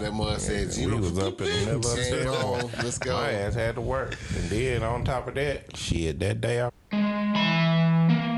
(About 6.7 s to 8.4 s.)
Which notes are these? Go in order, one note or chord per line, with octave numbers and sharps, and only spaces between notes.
G#3
E3 B5
A#3